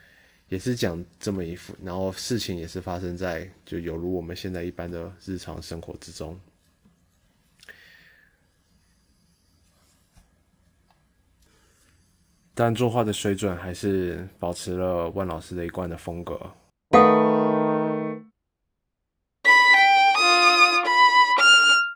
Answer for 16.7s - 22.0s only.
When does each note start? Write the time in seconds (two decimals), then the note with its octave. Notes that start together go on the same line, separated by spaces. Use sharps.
16.93 D#3 A3 B4 F5 F#5 D#6
19.45 B5 B6
19.76 G5
20.17 F4 D#6
20.86 B5
21.39 F6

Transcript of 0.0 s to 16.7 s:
也是讲这么一副。然后事情也是发生在就有如我们现在一般的日常生活之中。但作画的水准还是保持了万老师的一贯的风格